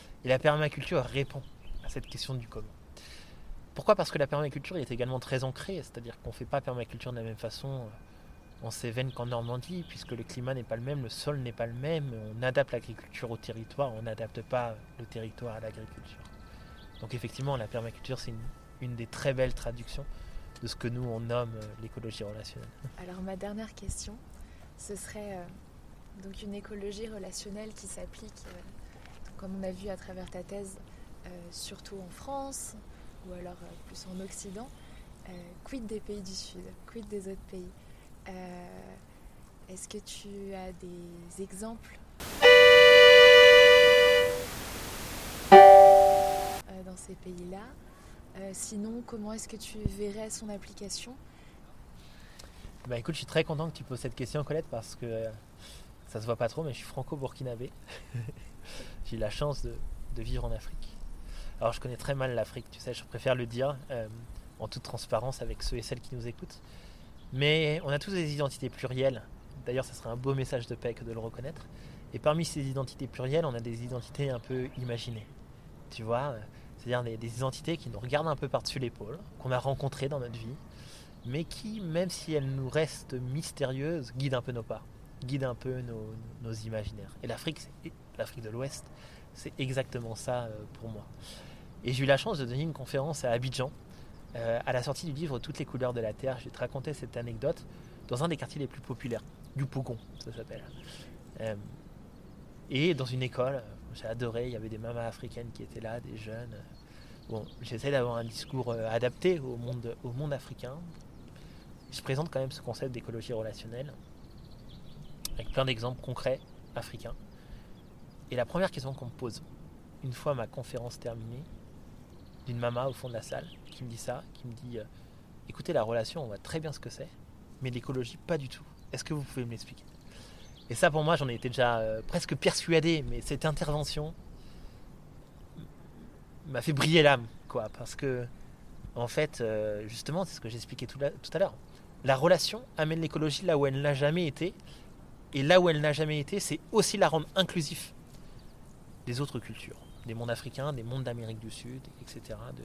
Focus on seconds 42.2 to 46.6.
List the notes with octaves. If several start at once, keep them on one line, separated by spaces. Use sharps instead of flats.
B4 D5
G4 D5 F#5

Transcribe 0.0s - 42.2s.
Et la permaculture répond à cette question du comment. Pourquoi? Parce que la permaculture est également très ancrée, c'est-à-dire qu'on ne fait pas permaculture de la même façon euh, en Cévennes qu'en Normandie, puisque le climat n'est pas le même, le sol n'est pas le même, on adapte l'agriculture au territoire, on n'adapte pas le territoire à l'agriculture. Donc effectivement, la permaculture, c'est une des très belles traductions de ce que nous, on nomme euh, l'écologie relationnelle. Alors ma dernière question, ce serait euh, donc une écologie relationnelle qui s'applique, euh, comme on a vu à travers ta thèse, surtout en France ou alors plus en Occident. Quid des pays du Sud Quid des autres pays? Est-ce que tu as des exemples